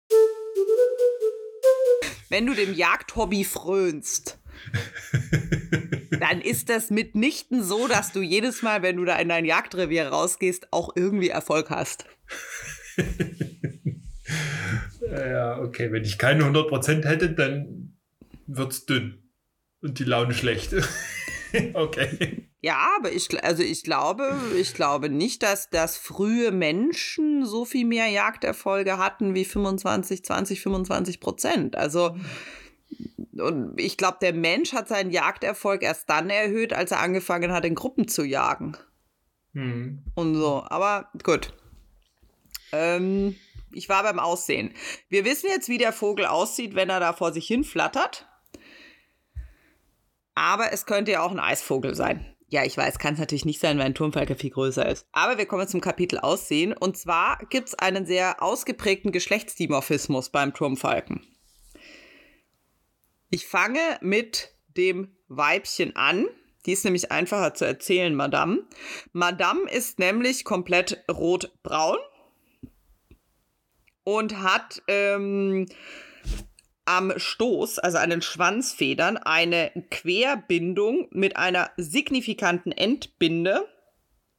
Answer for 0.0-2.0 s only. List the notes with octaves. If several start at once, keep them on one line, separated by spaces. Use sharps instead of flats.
A4
G4
A4
B4
B4
A4
C5
B4